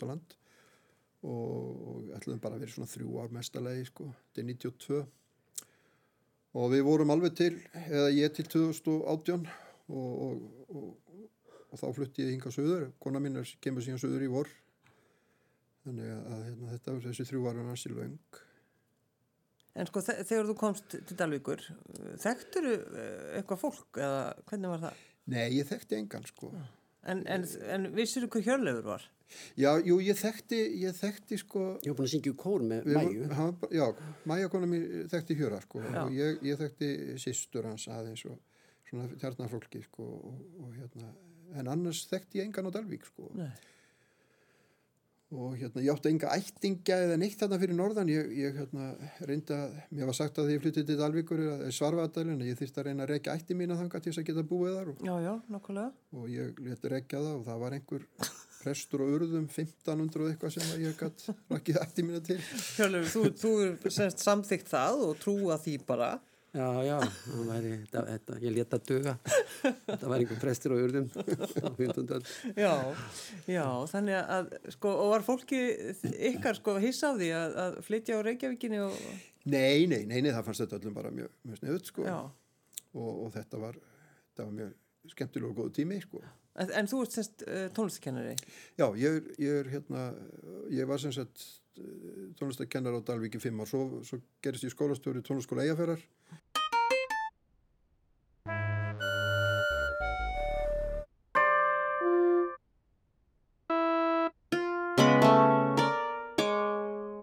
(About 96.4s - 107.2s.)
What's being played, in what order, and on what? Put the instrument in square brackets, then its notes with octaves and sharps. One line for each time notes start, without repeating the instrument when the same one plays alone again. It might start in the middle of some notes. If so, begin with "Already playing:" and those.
[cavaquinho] D#5
A#4
C5
A5
[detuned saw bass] G#2 [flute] E4
[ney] D5 [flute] F6 [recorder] F#6
[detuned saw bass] C#2
[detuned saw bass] A1 [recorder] F#5
[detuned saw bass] G#1
[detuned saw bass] D1 [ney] D5
[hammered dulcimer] C5 D5
[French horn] F4
[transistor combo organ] E4
[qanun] F4
C#3 G#3 B3 B5
A3 C#4
A#4 D5
G#3 C#5 D6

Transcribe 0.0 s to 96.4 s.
út á land. Og, og ætluðum bara að vera í svona þrjú ár mestalegi sko, þetta er 92 og við vorum alveg til, eða ég til 2018 og, og, og, og þá flutti ég hinga söður, kona mín er, kemur síðan söður í vor. Þannig að, hérna, þetta var þessi þrjú ára næstil löng. En sko þe- þegar þú komst til Dalvíkur, þekktur eitthvað fólk eða hvernig var það? Nei, ég þekkti engan sko En, en, en vissir þú hvað Hjörleifur var? Já, jú, ég þekkti, ég þekkti sko Ég var búin að syngja í kór með Mæju. hann Já, Mæja kona mér þekkti Hjöra sko Já. og ég, ég þekkti sýstur hans aðeins og svona tjarnarfólki sko og, og hérna en annars þekkti ég engan á Dalvík sko Nei. Og hérna ég átti enga ættinga eða neitt þarna fyrir norðan. Ég, ég hérna reynda, mér var sagt að því ég flyttið til Dalvíkur svarfaðadalinn að ég þyrst að reyna að rekja ætti mína þanga til þess að geta búið þar og, Já, já, og ég leti rekja það og það var einhver prestur og urðum 1500 og eitthvað sem að ég gætt rakið ætti mína til. Hjörleifur, þú, þú semst samþygt það og trúa því bara. Já, já, það væri, þetta, þetta, ég leta duga. Þetta var einhver prestur og urðum á 15. öld. Já, já, þannig að, sko, og var fólki ykkar, sko, hissa á því að, að flytja á Reykjavíkinni og, Nei, nei, nei, nei, það fannst þetta öllum bara mjög, mjög sniðut sko og, og þetta var, þetta var mjög skemmtilega og góð tími sko. En, en þú ert semst uh, tónlistakennari. Já, ég, er- ég er hérna, ég var sem sagt tónlistakennar á Dalvík í fimm ár, svo, svo gerist ég skólastjóri tónlistaskóla Eyjafjörðar